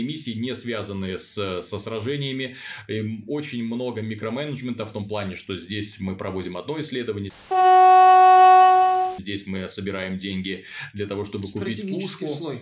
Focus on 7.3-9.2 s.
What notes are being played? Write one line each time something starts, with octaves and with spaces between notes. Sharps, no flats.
F#4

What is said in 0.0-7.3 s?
миссии, не связанные с, со сражениями. Очень много микроменеджмента в том плане, что здесь мы проводим одно исследование,